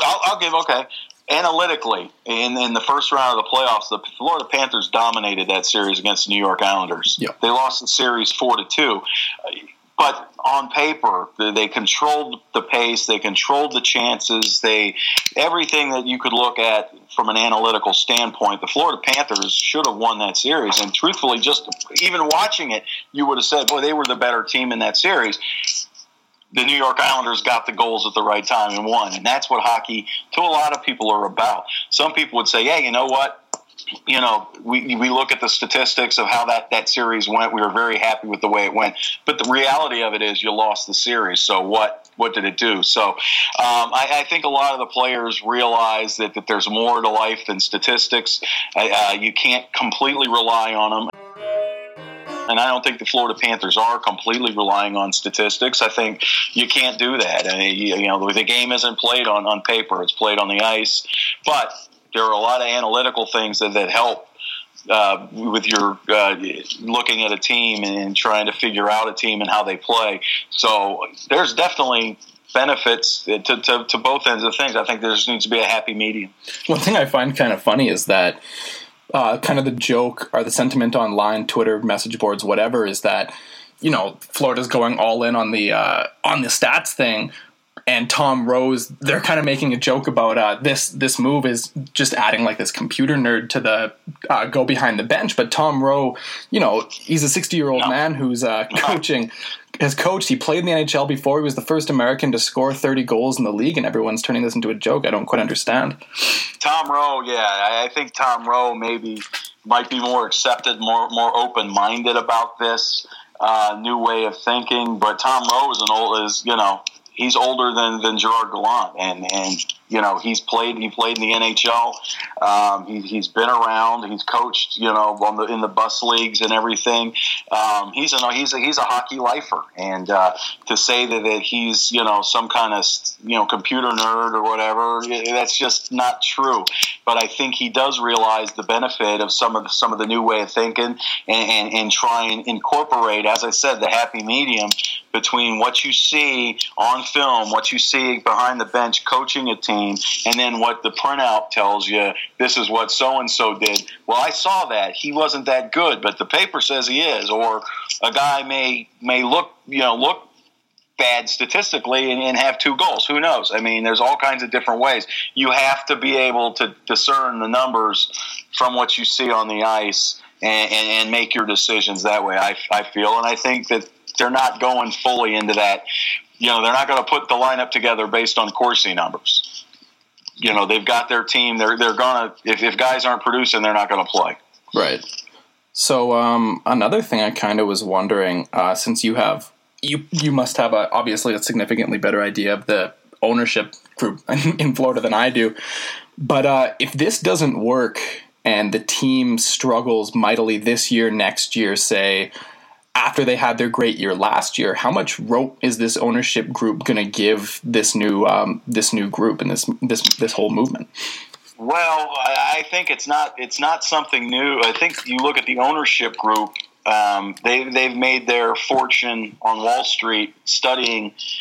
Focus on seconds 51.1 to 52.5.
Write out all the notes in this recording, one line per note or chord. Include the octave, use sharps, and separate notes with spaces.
G3
A#2 G#3
B3
D#2 C4
C#4 D4 F4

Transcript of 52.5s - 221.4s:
And I don't think the Florida Panthers are completely relying on statistics. I think you can't do that. I mean, you, you know, the game isn't played on, on paper, it's played on the ice. But there are a lot of analytical things that, that help uh, with your uh, looking at a team and trying to figure out a team and how they play. So there's definitely benefits to, to, to, both ends of things. I think there needs to be a happy medium. One thing I find kind of funny is that uh, kind of the joke or the sentiment online, Twitter, message boards, whatever, is that you know Florida's going all in on the uh, on the stats thing, and Tom Rowe's, they're kind of making a joke about uh, this. This move is just adding like this computer nerd to the uh, go behind the bench. But Tom Rowe, you know, he's a 60 year old No. man who's uh, coaching. Has coached. He played in the NHL before. He was the first American to score 30 goals in the league, and everyone's turning this into a joke. I don't quite understand. Tom Rowe, yeah, I I think Tom Rowe maybe might be more accepted, more more open minded about this uh, new way of thinking. But Tom Rowe is an old is you know he's older than than Gerard Gallant, and and you know he's played he played in the NHL. Um, he, he's been around. He's coached you know on the in the bus leagues and everything. Um, he's a he's a he's a hockey lifer, and uh, to say that, that he's you know some kind of you know computer nerd or whatever, that's just not true. But I think he does realize the benefit of some of the, some of the new way of thinking and, and, and try and incorporate, as I said, the happy medium between what you see on film, what you see behind the bench coaching a team, and then what the printout tells you. This is what so and so did. Well, I saw that he wasn't that good, but the paper says he is. Or a guy may may look you know look bad statistically and, and have two goals. Who knows? I mean, there's all kinds of different ways. You have to be able to discern the numbers from what you see on the ice and, and, make your decisions that way. I, I feel, and I think that they're not going fully into that. You know, they're not going to put the lineup together based on Corsi numbers. You know, they've got their team. They're they're gonna if, if guys aren't producing, they're not going to play. Right. So um, another thing I kind of was wondering, uh, since you have you you must have a, obviously a significantly better idea of the ownership group in Florida than I do, but uh, if this doesn't work and the team struggles mightily this year, next year, say after they had their great year last year, how much rope is this ownership group going to give this new um, this new group and this this this whole movement? Well, I think it's not it's not something new. I think you look at the ownership group. Um, they they've made their fortune on Wall Street studying